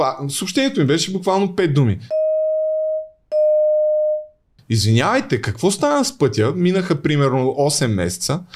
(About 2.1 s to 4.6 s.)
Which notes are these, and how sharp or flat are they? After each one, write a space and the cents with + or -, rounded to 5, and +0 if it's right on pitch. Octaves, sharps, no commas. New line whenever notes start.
D#5 +10
D#5 -35